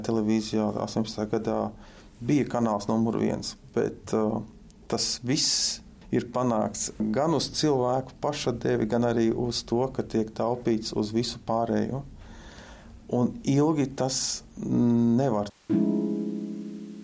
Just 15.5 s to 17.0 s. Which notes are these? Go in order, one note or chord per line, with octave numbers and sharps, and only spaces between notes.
F3 G#3 A3 C#4 D#4 E4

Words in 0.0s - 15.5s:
televīzijā 18. gadā bija kanāls numur viens, bet uh, tas viss ir panākts gan uz cilvēku pašadevi, gan arī uz to, ka tiek taupīts uz visu pārējo. Un ilgi tas nevar